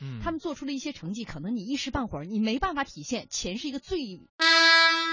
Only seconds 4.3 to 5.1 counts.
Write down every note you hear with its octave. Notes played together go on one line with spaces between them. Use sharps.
E4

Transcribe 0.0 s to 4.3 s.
他们做出了一些成绩，可能你一时半会儿你没办法体现，钱是一个最。